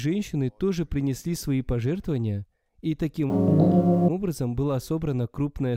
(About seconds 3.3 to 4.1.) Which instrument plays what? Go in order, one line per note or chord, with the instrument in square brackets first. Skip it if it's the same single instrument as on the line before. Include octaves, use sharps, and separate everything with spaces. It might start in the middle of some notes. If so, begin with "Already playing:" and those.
Already playing: [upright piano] G#2 F#3 C#4
[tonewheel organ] D#3
F3
F3